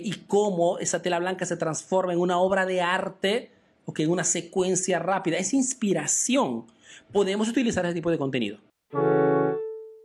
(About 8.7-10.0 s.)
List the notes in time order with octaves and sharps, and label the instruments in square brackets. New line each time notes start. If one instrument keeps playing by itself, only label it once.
[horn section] C#3 E3 C#4 F#4 [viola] A4